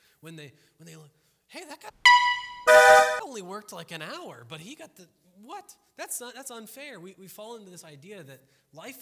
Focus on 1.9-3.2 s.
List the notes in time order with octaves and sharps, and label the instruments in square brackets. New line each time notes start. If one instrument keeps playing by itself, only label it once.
[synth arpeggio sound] B5
[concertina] B4 [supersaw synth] D#5 G5 A6